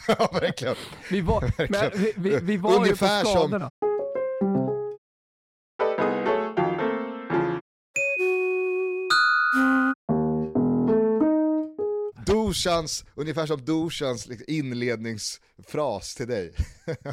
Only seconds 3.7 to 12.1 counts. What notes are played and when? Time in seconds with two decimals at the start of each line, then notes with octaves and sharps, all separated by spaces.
3.82 G#4
3.99 C#5
4.15 C5
4.41 G3
4.55 C3
4.67 G#4
5.79 G4 A4 B4 D5 D#5
5.98 C2 B3 D#4 G#4 D#6
6.25 F#3 A3 G#4 A4 C#5
6.57 F2 D#3 F3 F#3 F5 G5
6.78 A3 A#3 C4 A4
7.30 E2 C#3 F3
7.96 C#5 D#7
8.18 F#4
9.10 D#6 F6 F#6
9.53 C4
10.09 D#2
10.55 E1
10.88 A3
11.20 D#4
11.78 G#4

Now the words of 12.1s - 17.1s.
Som Dushans, ungefär som Dushans liksom inledningsfras till dig.